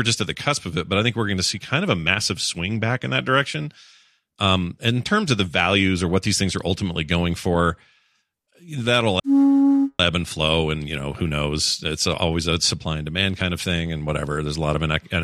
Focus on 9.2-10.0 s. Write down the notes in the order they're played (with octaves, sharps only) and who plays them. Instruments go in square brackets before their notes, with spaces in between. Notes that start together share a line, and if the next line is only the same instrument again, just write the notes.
[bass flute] C#4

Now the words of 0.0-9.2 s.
just at the cusp of it. But I think we're going to see kind of a massive swing back in that direction. Um, in terms of the values or what these things are ultimately going for, that'll